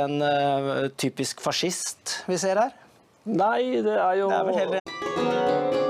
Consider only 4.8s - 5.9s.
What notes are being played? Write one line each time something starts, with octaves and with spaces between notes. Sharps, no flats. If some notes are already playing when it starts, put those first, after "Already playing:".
B5 D6
G#4 C#5
F#3 B3 C#4 A#4
B3 F#5
D3 C4
C#4 D4 G#4 D5